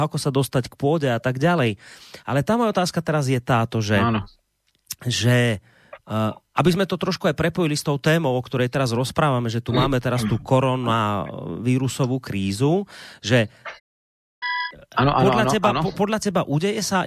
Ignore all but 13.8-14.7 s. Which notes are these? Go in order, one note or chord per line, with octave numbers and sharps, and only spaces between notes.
B5 G#6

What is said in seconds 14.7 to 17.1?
ano, ano, podľa, ano, teba, ano. podľa teba udeje sa,